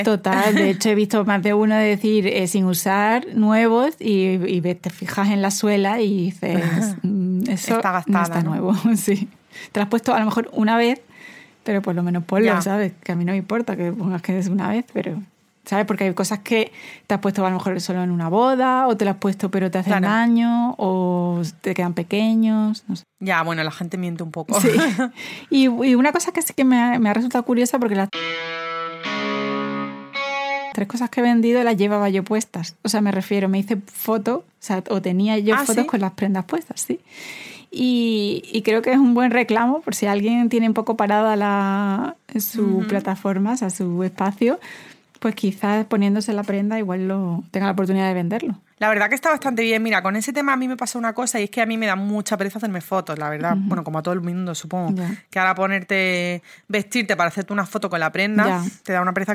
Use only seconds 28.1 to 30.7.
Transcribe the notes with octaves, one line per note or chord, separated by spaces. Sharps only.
E3
C#3 G#3
C#4